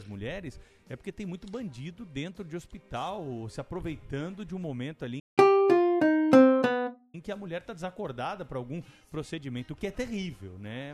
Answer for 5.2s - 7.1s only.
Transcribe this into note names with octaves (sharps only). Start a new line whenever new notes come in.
G4
F4
D#4
C4
B3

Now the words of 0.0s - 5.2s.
mulheres, é porque tem muito bandido dentro de hospital, se aproveitando de um momento ali